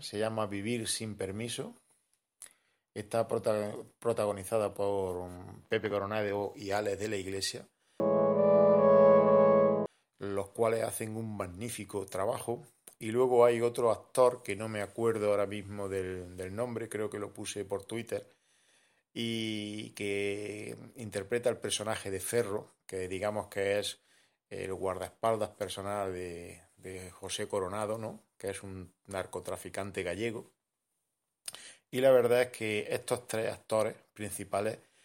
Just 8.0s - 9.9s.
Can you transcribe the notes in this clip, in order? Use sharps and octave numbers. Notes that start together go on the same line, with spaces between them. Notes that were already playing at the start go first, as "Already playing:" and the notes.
Already playing: A2 E3 G#3 C#5
D5
C#5
C#5